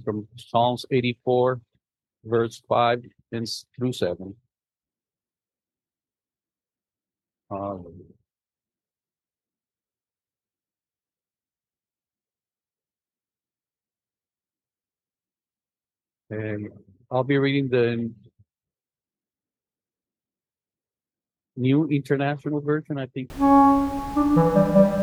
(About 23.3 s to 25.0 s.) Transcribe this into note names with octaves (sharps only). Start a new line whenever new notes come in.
C#4
D4
E3
G3
G3